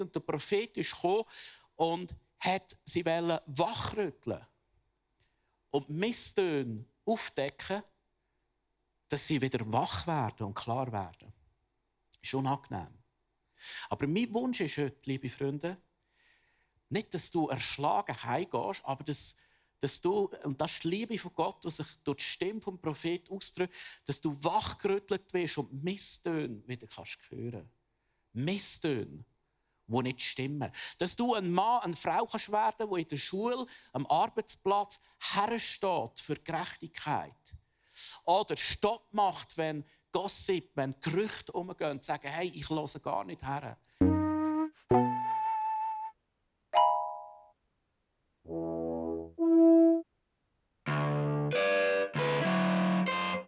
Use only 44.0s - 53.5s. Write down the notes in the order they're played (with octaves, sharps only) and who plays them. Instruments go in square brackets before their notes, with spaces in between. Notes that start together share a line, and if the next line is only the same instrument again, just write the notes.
[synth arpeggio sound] F#2 [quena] D#4
[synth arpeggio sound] B2 B3 [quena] A5
[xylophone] D#5 F5 G#5 A#5 B5
[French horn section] E2
E4
[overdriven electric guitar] D2
B4 D5
D2 B4
F#3 E4
F#2 C5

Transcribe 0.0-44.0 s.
Und der Prophet ist gekommen und hat sie wachrütteln und Misstöne aufdecken, dass sie wieder wach werden und klar werden. Ist unangenehm. Aber mein Wunsch ist heute, liebe Freunde, nicht, dass du erschlagen heimgehst, aber dass, dass du, und das ist die Liebe von Gott, die sich durch die Stimme des Propheten ausdrückt, dass du wachgerüttelt wirst und Misstöne wieder kannst hören. Misstöne, die nicht stimmen. Dass du ein Mann, eine Frau kannst werden, die in der Schule, am Arbeitsplatz hersteht für Gerechtigkeit. Oder Stopp macht, wenn Gossip, wenn Gerüchte umgehen und sagen, hey, ich höre gar nicht her.